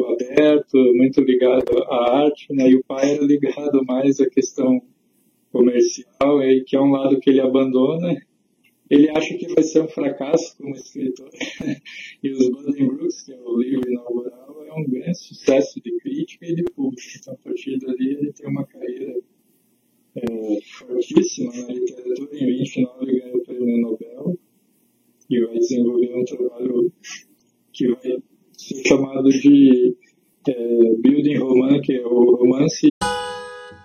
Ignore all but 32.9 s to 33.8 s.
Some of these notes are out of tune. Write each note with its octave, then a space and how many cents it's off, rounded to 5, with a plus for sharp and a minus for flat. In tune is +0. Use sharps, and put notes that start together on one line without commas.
G#4 +0 B4 +0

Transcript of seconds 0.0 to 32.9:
aberto, muito ligado à arte, né? e o pai era ligado mais à questão comercial, e que é um lado que ele abandona ele acha que vai ser um fracasso como escritor. e os Brooks, que é o livro inaugural, é um grande sucesso de crítica e de público. Então, a partir dali, ele tem uma carreira é, fortíssima na literatura. Em 29, ganhou o prêmio Nobel e vai desenvolver um trabalho que vai ser chamado de é, building romance, que é o romance